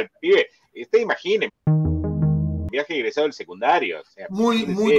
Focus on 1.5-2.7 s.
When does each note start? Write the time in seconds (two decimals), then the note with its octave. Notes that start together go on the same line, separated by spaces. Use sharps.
1.67 D#3
1.85 E2
2.04 G#3
2.22 D#3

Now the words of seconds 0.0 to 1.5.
el pibe. Usted imaginen,